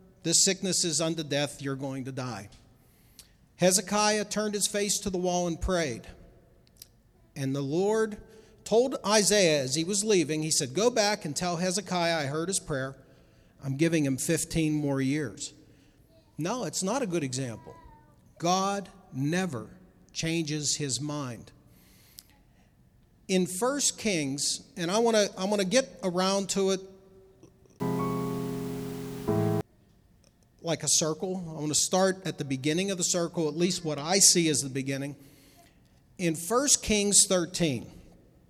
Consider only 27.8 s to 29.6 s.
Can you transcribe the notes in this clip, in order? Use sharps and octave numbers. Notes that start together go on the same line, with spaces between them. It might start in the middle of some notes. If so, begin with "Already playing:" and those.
Already playing: C3 F3 G#3 B5
C#6
A2 E3 G#3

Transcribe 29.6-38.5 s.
like a circle. I want to start at the beginning of the circle, at least what I see as the beginning. In 1 Kings 13,